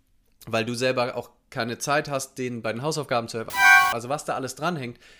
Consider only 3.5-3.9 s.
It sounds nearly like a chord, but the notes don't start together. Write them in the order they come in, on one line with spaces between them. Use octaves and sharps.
B5 G5 G6 F#5 C#6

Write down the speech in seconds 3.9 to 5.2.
Also was da alles dranhängt,